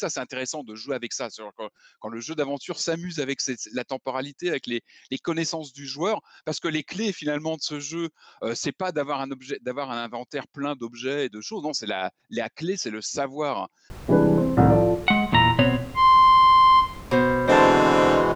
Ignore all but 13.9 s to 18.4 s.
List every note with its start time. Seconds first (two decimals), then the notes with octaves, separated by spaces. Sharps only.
14.08 C3 E3 G3 G#3 D4 B4
14.37 C4
14.57 C2 A2 D#3
14.69 F3 F4 A4 D5
15.08 G#3 F#5
15.32 E2 A#2 E3 A#5
15.59 B2 B3 C4 C#5
15.95 C6
17.11 B2 C5
17.48 B2 D3 E3 G#3 C4 C5 A5